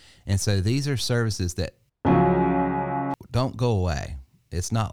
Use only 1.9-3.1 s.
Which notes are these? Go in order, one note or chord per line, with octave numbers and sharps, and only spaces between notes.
C#2 F3 F#3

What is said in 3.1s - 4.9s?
don't go away. It's not